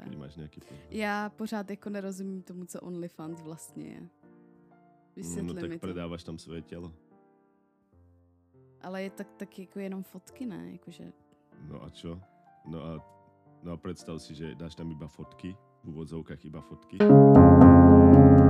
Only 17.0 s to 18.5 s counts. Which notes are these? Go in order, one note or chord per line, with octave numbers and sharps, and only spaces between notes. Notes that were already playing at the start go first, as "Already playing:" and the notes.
Already playing: G#3
C#3
F2
F2
G#3
C#3